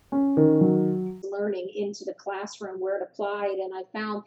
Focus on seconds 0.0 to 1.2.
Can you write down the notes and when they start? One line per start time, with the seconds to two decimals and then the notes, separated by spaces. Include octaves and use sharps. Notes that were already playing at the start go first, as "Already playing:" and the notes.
0.12 C#4
0.37 D#3
0.61 F#3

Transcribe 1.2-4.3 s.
learning into the classroom where it applied. And I found